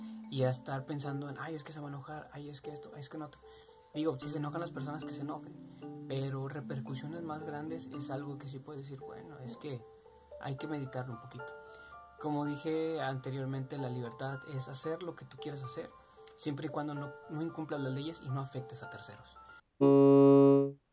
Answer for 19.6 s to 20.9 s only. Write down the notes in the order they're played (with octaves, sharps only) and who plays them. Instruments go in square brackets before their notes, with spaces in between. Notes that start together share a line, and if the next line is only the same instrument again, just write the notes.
[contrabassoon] C#3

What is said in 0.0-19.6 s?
y a estar pensando en, ay, es que se va a enojar, ay, es que esto, ay, es que no. Digo, si se enojan las personas que se enojen, pero repercusiones más grandes es algo que sí puedes decir, bueno, es que hay que meditarlo un poquito. Como dije anteriormente, la libertad es hacer lo que tú quieras hacer, siempre y cuando no, no incumplas las leyes y no afectes a terceros.